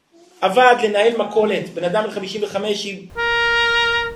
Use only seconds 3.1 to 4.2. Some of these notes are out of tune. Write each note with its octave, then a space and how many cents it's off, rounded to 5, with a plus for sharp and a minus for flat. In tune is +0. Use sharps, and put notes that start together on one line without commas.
A#4 +10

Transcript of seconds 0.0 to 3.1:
עבד לנהל מכולת, בן אדם בן 55 עם